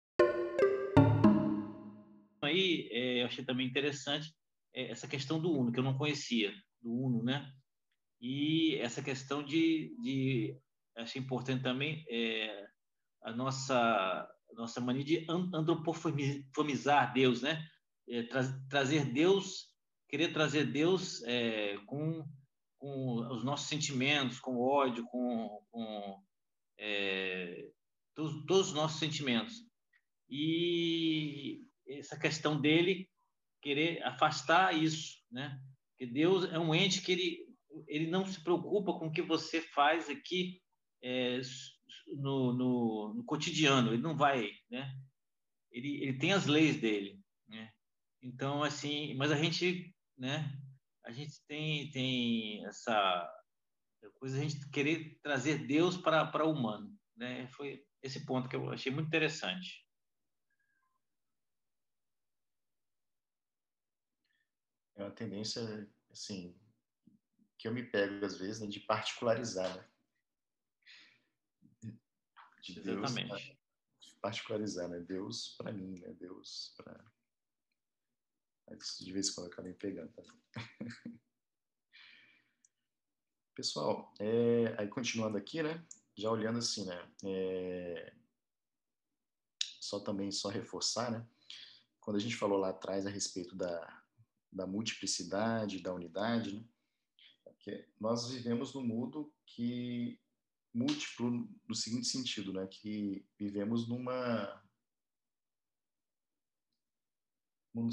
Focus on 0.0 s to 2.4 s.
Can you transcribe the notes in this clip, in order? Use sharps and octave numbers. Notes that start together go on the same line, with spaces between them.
F4 B4 D5
G4 C5
A2 D3 C#4 D5 A5
G#3 D#4 E4